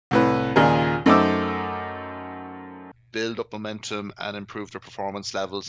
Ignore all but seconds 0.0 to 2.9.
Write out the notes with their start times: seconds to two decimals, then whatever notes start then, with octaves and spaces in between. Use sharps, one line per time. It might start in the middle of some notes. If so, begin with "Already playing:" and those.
0.11 C2 A2 B4
0.56 D#2 A#2 C#3 F4 G#4 A#4
1.06 F#2 A3 D#4 C5 D6 E6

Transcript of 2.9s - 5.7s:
build up momentum and improve their performance levels.